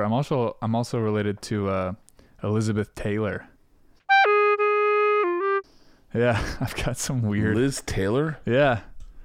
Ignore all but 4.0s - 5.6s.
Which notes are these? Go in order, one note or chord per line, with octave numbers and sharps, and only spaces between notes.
G5
G#4
G#4
F4
G4